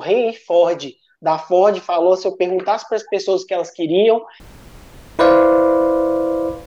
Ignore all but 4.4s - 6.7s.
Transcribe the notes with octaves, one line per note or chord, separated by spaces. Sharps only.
E4 B4 C5 D5 F5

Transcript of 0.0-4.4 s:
Henry Ford da Ford falou, se eu perguntasse para as pessoas o que elas queriam,